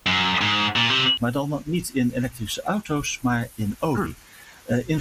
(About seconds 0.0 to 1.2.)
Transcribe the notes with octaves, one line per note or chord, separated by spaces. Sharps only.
F#2
G#2
A#2
C3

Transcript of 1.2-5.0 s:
maar dan niet in elektrische auto's, maar in olie. in